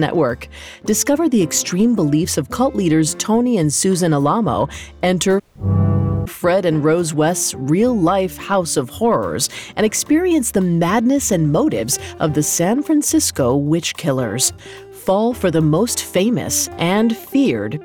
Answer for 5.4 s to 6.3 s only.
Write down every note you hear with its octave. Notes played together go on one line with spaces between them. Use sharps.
G1 C#2 G2 E3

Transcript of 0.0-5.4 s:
network. Discover the extreme beliefs of cult leaders Tony and Susan Alamo, enter